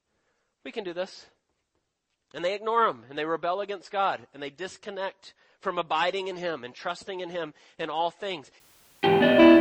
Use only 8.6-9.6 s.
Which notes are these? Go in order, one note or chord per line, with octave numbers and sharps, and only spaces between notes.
E2 G#2 G4
B3 D5 D#5
E4